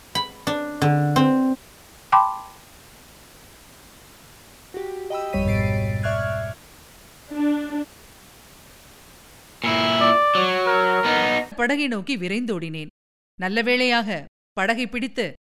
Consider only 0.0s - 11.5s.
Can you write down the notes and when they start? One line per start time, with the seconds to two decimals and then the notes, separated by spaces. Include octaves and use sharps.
0.15 B5
0.47 D4
0.82 D3
1.16 C4
2.12 G5 A5 B5 C6 D6
4.74 F#4 G4
5.10 D#5 G5 B5 E6
5.33 G#1 F2 G3 C#5 B6 D#7
5.46 G#2 B2 A6 C7 D7
6.03 D5 E5 C#6 F6 F#6 G#6
7.32 D4
9.64 A#2 E4
10.01 D5
10.35 F#3
10.67 A#4
11.05 B3 D#4